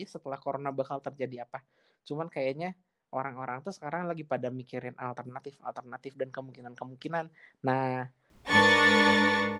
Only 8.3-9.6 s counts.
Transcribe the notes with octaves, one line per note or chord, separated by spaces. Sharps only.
G#2 D4 A#4 B4 C#6 A6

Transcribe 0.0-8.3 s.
ya setelah corona bakal terjadi apa. Cuman kayaknya orang-orang tuh sekarang lagi pada mikirin alternatif alternatif dan kemungkinan kemungkinan nah